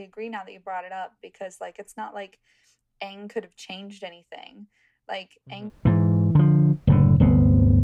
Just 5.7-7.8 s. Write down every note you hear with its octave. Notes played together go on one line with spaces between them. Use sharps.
G#2 E3
D3 F3
F#1 A2 D3
D1 G1 C3 B3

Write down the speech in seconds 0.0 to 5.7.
agree now that you brought it up because like it's not like Aang could have changed anything. Like Aang